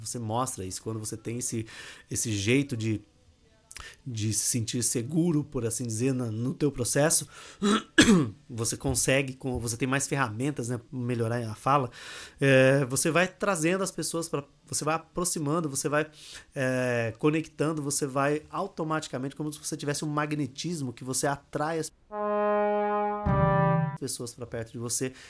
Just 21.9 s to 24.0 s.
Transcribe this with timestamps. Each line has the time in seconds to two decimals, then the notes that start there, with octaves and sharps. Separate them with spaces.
22.13 G#3
23.26 C#3 E3 G3